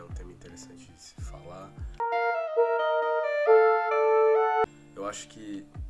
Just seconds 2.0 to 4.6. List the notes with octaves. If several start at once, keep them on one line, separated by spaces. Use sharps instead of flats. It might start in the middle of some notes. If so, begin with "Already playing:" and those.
Already playing: A#4
F5
E5
D#5
A#4 E5
D#5
D#5
D5
A4 F5
D5
F#5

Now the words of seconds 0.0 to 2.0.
é um tema interessante de se falar.